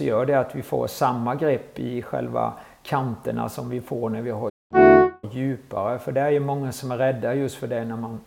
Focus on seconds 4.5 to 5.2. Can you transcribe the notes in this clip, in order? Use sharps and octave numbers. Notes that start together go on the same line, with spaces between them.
E2 D3 A3 E4 F#4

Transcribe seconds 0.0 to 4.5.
gör det att vi får samma grepp i själva kanterna som vi får när vi har